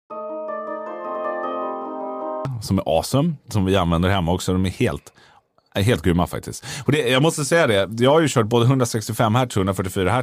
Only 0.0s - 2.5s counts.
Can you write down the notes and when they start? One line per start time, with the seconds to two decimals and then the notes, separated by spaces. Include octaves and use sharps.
0.10 A3 D#5
0.29 D#4
0.48 A3 D5
0.67 D#4 D5
0.86 F3 C5
1.04 A3 C4 D#5
1.15 D#5
1.24 F3 D5
1.43 A3 C4 D#5
1.61 G3
1.81 C4 D#4
2.00 G3
2.19 C4 D#4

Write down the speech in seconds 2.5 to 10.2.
som är awesome. Som vi använder hemma också. De är helt helt grymma faktiskt. Och det, jag måste säga det, jag har ju kört både 165 Hz och 144